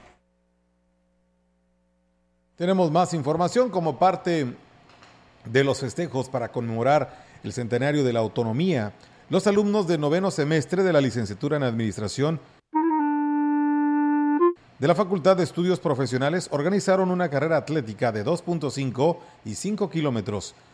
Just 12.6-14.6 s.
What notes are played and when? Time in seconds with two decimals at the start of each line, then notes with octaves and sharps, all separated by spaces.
12.75 D#4
12.82 E4
12.90 D#4
13.00 D4
14.40 F4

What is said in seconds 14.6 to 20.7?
de la Facultad de Estudios Profesionales organizaron una carrera atlética de 2.5 y 5 kilómetros.